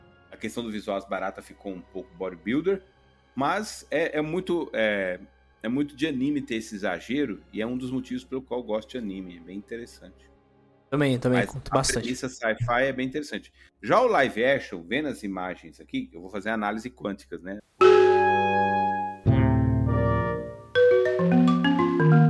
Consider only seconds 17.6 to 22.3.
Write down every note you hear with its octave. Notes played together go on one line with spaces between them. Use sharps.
G2 F#4 G#4 G#5
D2 A2 C3
A#1 A#4 D5
B4
F#4
D#5
F3
B3
D6
C#4
F4
D#3
A#3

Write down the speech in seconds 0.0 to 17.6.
a questão do visual as barata ficou um pouco bodybuilder, mas é, é muito é, é, muito de anime ter esse exagero e é um dos motivos pelo qual eu gosto de anime, é bem interessante. Também, também, Mas conto bastante. Isso sci-fi é bem interessante. Já o live action, vendo as imagens aqui, eu vou fazer análise quânticas, né?